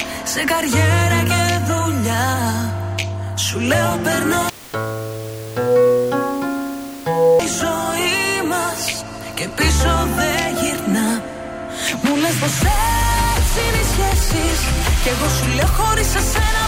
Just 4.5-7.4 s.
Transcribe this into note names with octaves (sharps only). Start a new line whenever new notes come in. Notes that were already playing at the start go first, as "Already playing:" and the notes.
A2
B2
F#4
C#4
F4
E3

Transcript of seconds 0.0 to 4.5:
Σε καριέρα και δουλειά Σου λέω περνώ